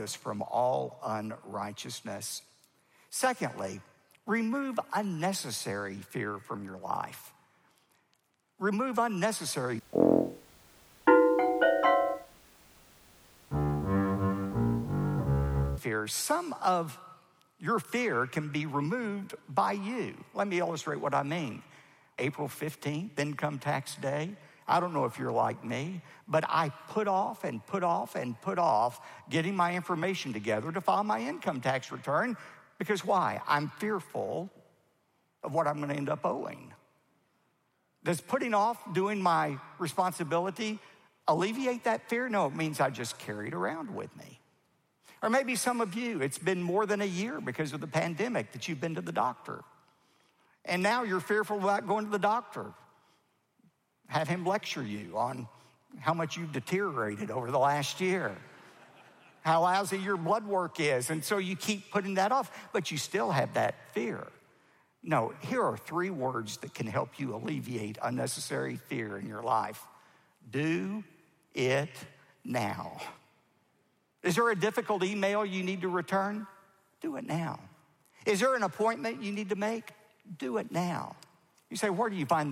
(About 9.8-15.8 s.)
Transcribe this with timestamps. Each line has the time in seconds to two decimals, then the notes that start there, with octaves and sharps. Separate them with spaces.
9.94 F1
11.07 D#4 E4 F#4 B4
11.39 F#5
11.62 C5 C#5 E5
11.83 C#5 F5 F#5 C6 E6
13.51 D2
13.84 G2
14.19 G2
14.52 A#1
14.87 G1
15.23 C#2